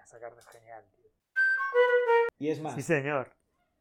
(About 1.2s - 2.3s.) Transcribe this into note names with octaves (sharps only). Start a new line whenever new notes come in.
G6
C#6
B4
B4
A#4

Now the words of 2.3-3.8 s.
Y es más. Sí, señor.